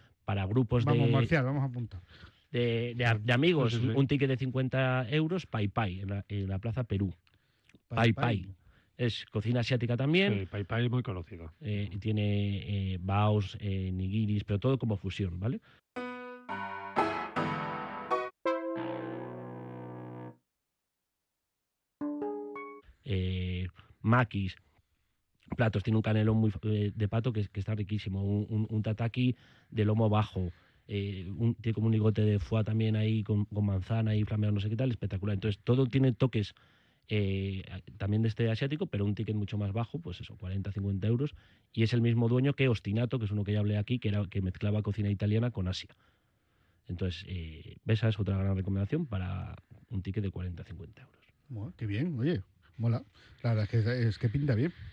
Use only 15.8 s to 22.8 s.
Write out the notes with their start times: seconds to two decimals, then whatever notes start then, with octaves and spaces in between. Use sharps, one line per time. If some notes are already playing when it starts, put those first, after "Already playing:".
15.96 B3
16.49 G2 A#5 F#6
16.96 G1 D2 F3 E4 G#4 E5
17.36 C#2 G2 D3 E3 B3
18.11 F#4 B4 D#5 C#6
18.45 E4 C5
18.77 B1
22.01 D4
22.22 G#4
22.56 C#6